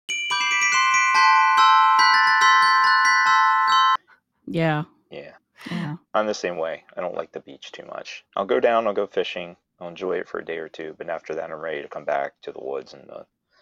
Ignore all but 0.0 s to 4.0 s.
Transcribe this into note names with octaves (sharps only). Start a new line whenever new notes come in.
D7 F#7
B5 D6 G6 D7 F#7
C7 E7
B6 D7
B6 D7
C6 F#6 C7 E7
B6 D7
A5 C6 F#6 G6 B6
A5 C6 E6 G6
B5 F#6 G6 B6
A6
A6
C6 E6 G6 B6
G6
B5 F#6 A6
G6 B6
A5 C6 E6 G6
C6 E6 G6